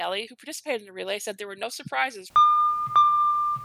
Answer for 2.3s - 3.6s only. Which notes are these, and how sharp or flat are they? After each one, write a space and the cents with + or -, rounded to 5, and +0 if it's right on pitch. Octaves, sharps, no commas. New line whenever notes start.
D6 +45
D6 +25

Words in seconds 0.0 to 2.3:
Ellie, who participated in the relay, said there were no surprises